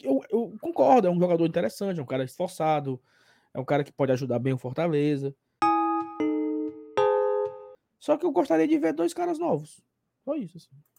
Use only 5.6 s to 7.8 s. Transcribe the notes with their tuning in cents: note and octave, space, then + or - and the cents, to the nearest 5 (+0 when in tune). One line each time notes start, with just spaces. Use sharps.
E4 +0 G#5 +0 D#6 +0
D#4 -20 A4 +0
G#4 +0 C5 -40 A5 +0